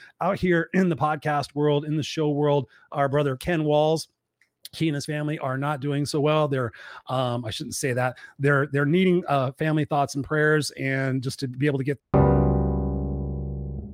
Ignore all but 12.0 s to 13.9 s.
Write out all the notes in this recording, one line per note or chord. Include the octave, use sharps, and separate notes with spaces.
C#2 F#2 G3 B3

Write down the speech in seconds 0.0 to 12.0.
out here in the podcast world, in the show world, our brother Ken Walls he and his family are not doing so well. They're, um, I shouldn't say that. They're they're needing uh, family thoughts and prayers, and just to be able to get